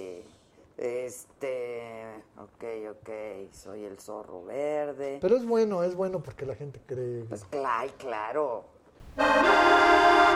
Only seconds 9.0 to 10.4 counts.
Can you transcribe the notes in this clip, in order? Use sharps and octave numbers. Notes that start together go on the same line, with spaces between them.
A3 C#4 D4 C5 D#5
D#4 F4 G4 G#4 F5